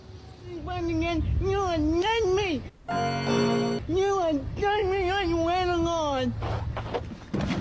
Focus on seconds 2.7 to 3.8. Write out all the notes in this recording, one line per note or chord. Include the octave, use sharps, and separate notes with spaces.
F#2 C#3 A#3 F5 F#6
A#1 A5 C#6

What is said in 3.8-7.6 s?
You are not me. I went along.